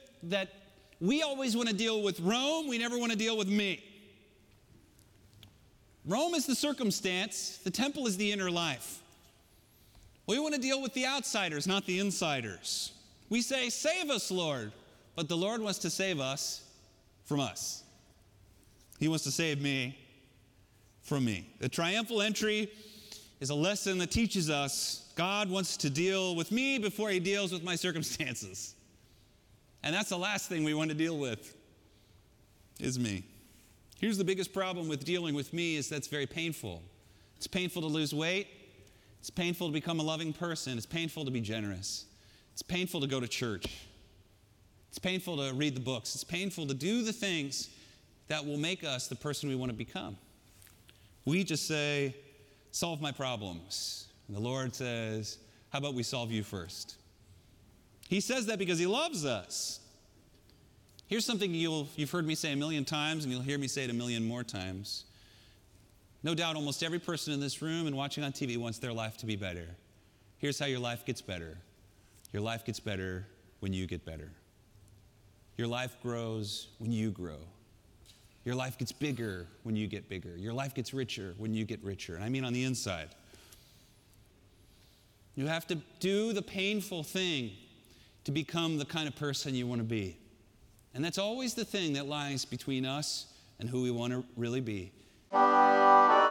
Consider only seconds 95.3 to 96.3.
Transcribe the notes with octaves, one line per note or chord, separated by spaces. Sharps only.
G3 B3 D4 G4
D#4 F#4 A4 D5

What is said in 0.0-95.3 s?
that we always want to deal with Rome, we never want to deal with me. Rome is the circumstance, the temple is the inner life. We want to deal with the outsiders, not the insiders. We say, Save us, Lord. But the Lord wants to save us from us. He wants to save me from me. The triumphal entry is a lesson that teaches us God wants to deal with me before he deals with my circumstances. And that's the last thing we want to deal with is me. Here's the biggest problem with dealing with me is that's very painful. It's painful to lose weight. It's painful to become a loving person. It's painful to be generous. It's painful to go to church. It's painful to read the books. It's painful to do the things that will make us the person we want to become. We just say, Solve my problems. And the Lord says, How about we solve you first? He says that because He loves us. Here's something you have heard me say a million times, and you'll hear me say it a million more times. No doubt almost every person in this room and watching on TV wants their life to be better. Here's how your life gets better your life gets better when you get better. Your life grows when you grow. Your life gets bigger when you get bigger. Your life gets richer when you get richer. And I mean on the inside. You have to do the painful thing to become the kind of person you want to be. And that's always the thing that lies between us and who we want to really be